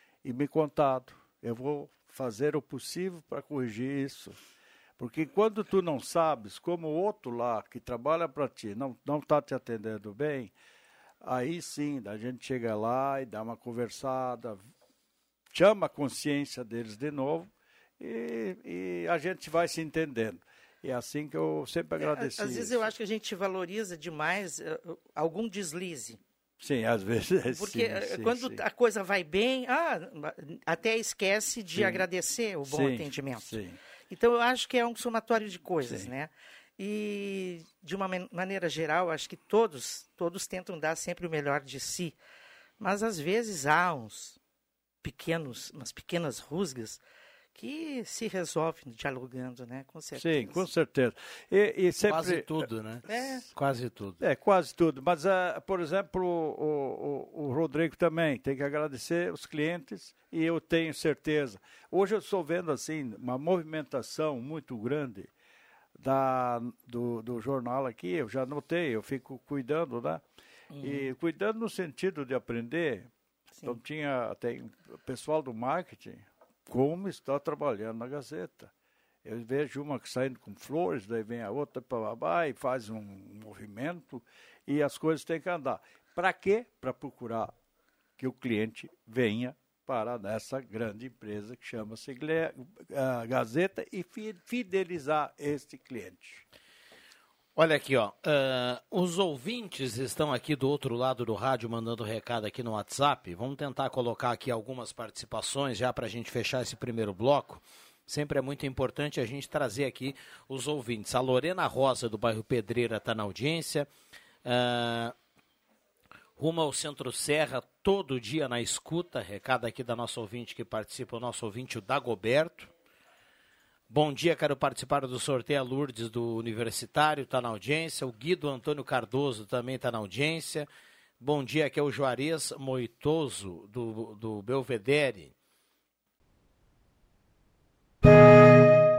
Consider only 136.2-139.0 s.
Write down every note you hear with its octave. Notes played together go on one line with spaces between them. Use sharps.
B2 D#3 B3 G#4 D#5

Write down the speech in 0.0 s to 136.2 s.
e me contado. Eu vou fazer o possível para corrigir isso. Porque quando tu não sabes, como o outro lá que trabalha para ti não não está te atendendo bem, aí sim, a gente chega lá e dá uma conversada, chama a consciência deles de novo e, e a gente vai se entendendo. É assim que eu sempre é, agradeci. É, às vezes eu acho que a gente valoriza demais uh, algum deslize. Sim, às vezes. Porque sim, sim, quando sim. a coisa vai bem, ah, até esquece de agradecer o bom atendimento. Então eu acho que é um somatório de coisas, né? E de uma maneira geral, acho que todos, todos tentam dar sempre o melhor de si. Mas às vezes há uns pequenos, umas pequenas rusgas que se resolve dialogando, né? Com certeza. Sim, com certeza. E, e sempre... Quase tudo, né? É. Quase tudo. É, quase tudo. Mas, uh, por exemplo, o, o, o, Rodrigo também tem que agradecer os clientes e eu tenho certeza. Hoje eu estou vendo, assim, uma movimentação muito grande da, do, do jornal aqui, eu já notei, eu fico cuidando, né? Uhum. E cuidando no sentido de aprender. Sim. Então tinha, tem o pessoal do marketing, como está trabalhando na Gazeta. Eu vejo uma que saindo com flores, daí vem a outra para e faz um movimento e as coisas têm que andar. Para quê? Para procurar que o cliente venha para essa grande empresa que chama-se Gazeta e fidelizar este cliente. Olha aqui, ó. Uh, os ouvintes estão aqui do outro lado do rádio mandando recado aqui no WhatsApp. Vamos tentar colocar aqui algumas participações já para a gente fechar esse primeiro bloco. Sempre é muito importante a gente trazer aqui os ouvintes. A Lorena Rosa, do bairro Pedreira, está na audiência. Uh, rumo ao Centro Serra, todo dia na escuta. Recado aqui da nossa ouvinte que participa, o nosso ouvinte, o Dagoberto. Bom dia, quero participar do sorteio Lourdes do Universitário, está na audiência. O Guido Antônio Cardoso também está na audiência. Bom dia, aqui é o Juarez Moitoso, do, do Belvedere.